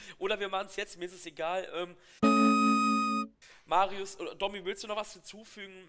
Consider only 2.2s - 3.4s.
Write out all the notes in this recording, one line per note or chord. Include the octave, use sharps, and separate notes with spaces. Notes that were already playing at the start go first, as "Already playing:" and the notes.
A3 C#4 D#6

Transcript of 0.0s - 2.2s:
Oder wir machen es jetzt, mir ist es egal. Ähm,